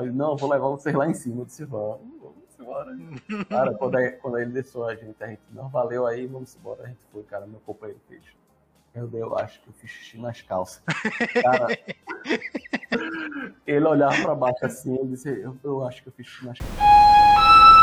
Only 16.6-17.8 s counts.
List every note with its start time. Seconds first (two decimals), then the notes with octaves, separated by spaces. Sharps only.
16.80 G#5
17.38 E6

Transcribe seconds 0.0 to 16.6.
Ele, não, vou levar vocês lá em cima. Eu disse, vamos, vamos embora. Cara, quando, quando ele desceu a gente, a gente, não, valeu aí, vamos embora. A gente foi, cara, meu companheiro fez. Meu Deus, eu acho que eu fiz xixi nas calças. Cara, ele olhava pra baixo assim, eu disse, eu, eu acho que eu fiz xixi nas